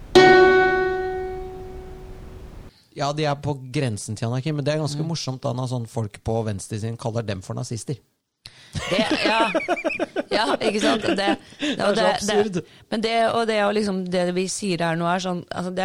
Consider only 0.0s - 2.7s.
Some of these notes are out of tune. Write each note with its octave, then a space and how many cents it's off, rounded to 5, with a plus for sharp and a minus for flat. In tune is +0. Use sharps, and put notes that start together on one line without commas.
F#4 +15